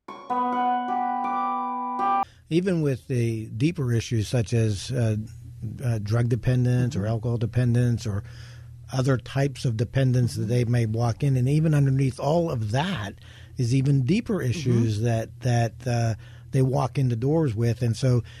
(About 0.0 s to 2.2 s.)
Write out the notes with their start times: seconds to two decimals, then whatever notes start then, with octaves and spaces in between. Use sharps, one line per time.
0.08 C#6
0.30 B3
0.52 F#5
0.88 G4
1.24 D6
1.99 G4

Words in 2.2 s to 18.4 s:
even with the deeper issues such as uh, uh, drug dependence mm-hmm. or alcohol dependence or other types of dependence that they may walk in, and even underneath all of that is even deeper issues mm-hmm. that that uh, they walk into doors with. And so